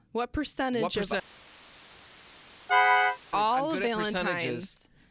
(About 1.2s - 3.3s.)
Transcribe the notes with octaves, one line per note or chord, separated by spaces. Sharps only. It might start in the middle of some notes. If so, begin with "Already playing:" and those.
G#4 C5 F#5 B5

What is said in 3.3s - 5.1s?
of all I'm good at Valentines